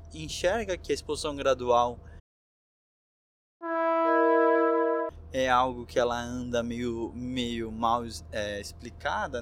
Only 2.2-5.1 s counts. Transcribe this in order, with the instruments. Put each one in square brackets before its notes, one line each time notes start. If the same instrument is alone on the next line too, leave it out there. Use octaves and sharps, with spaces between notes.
[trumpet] E4
[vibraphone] A#4 D#5